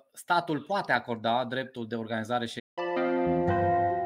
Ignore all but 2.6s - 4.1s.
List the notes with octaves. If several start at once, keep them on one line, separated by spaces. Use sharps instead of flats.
F3 D5 A5 B5
C4 D#5 F5 G5
E2
G2 B4 C5 F5 G5 A#6
F#4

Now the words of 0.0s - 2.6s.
statul poate acorda dreptul de organizare și